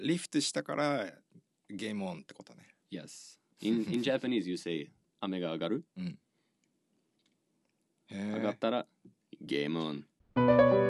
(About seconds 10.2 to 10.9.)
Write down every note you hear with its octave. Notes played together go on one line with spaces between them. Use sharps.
B2 B4
D5
C#5
G3 B3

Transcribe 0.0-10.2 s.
リフトしたからゲームオンってことね。Yes. In in Japanese you say 雨が上がる。うん。上がったらゲームオン。